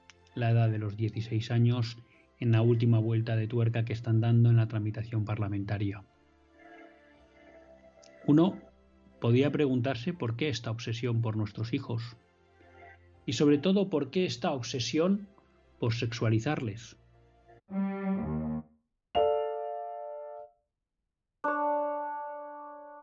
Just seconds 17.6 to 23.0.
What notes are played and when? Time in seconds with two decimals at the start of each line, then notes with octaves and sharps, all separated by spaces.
17.74 G3
18.23 D#2
19.15 A4 D5 F5 F7
21.44 D4 C#5